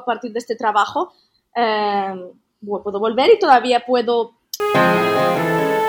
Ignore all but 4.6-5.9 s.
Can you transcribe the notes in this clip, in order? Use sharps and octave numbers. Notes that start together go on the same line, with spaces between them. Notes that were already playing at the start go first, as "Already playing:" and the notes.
Already playing: G#4
F3 G#3 C4
A2
F3 G#3 C4
E3 A4
G#3 C#4